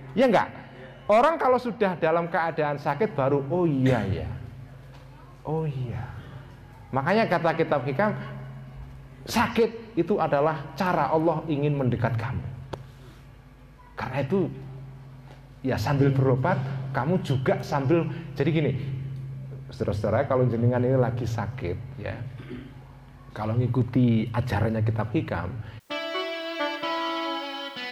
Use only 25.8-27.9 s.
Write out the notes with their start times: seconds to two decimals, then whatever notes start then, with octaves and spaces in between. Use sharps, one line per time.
25.90 D4 E4
26.14 F#4
26.60 D4
26.83 C#4 E4
27.77 B3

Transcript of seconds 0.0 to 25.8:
Ya enggak? Orang kalau sudah dalam keadaan sakit baru, oh iya ya, oh iya. Makanya kata kitab hikam, sakit itu adalah cara Allah ingin mendekat kamu. Karena itu ya sambil berobat, kamu juga sambil jadi gini, saudara-saudara kalau jenengan ini lagi sakit ya kalau ngikuti ajarannya kitab hikam